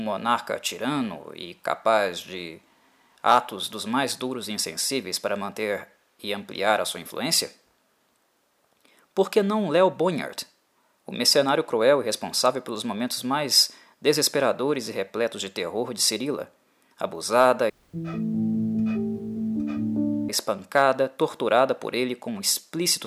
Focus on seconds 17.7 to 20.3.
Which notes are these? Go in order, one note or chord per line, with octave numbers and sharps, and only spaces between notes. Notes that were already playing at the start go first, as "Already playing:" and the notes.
E3
A3
A2
A2
A3
G4
A3
A3
D4
A2
D4